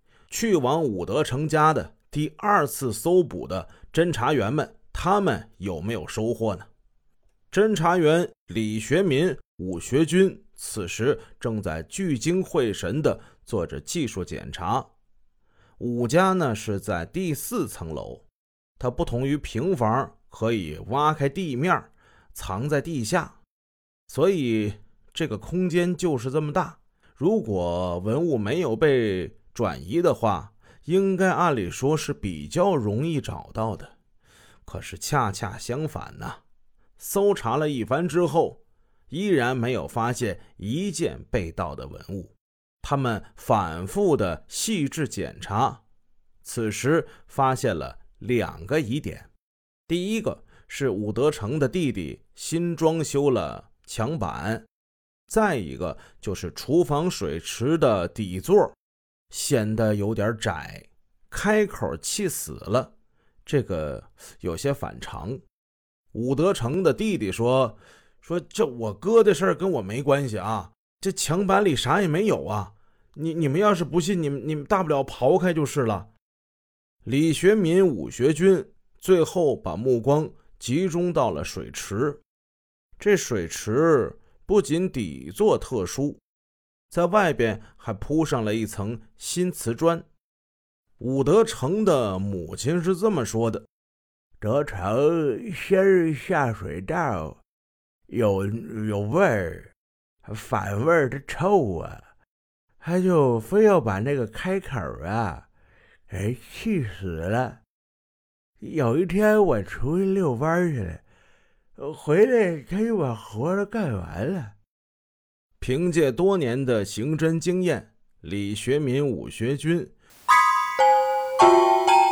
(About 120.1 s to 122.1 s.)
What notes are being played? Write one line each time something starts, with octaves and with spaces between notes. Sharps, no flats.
B5 C6 D#6 G#6 B6 C#7
C5 G#5
F4 F#4 E5 G5 A5 C#6
G5 A5 A#5 D#7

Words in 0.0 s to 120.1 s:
去往武德成家的第二次搜捕的侦查员们，他们有没有收获呢？侦查员李学民、武学军此时正在聚精会神地做着技术检查。武家呢是在第四层楼，它不同于平房，可以挖开地面，藏在地下。所以这个空间就是这么大。如果文物没有被转移的话，应该按理说是比较容易找到的。可是恰恰相反呢，搜查了一番之后，依然没有发现一件被盗的文物。他们反复的细致检查，此时发现了两个疑点：第一个是武德成的弟弟新装修了。墙板，再一个就是厨房水池的底座显得有点窄，开口气死了，这个有些反常。武德成的弟弟说：“说这我哥的事儿跟我没关系啊，这墙板里啥也没有啊。你你们要是不信，你们你们大不了刨开就是了。”李学民、武学军最后把目光集中到了水池。这水池不仅底座特殊，在外边还铺上了一层新瓷砖。武德成的母亲是这么说的：“德成先是下水道有有味儿，反味儿的臭啊，他就非要把那个开口啊，给气死了。有一天我出去遛弯去了。”回来，他又把活儿干完了。凭借多年的刑侦经验，李学民、武学军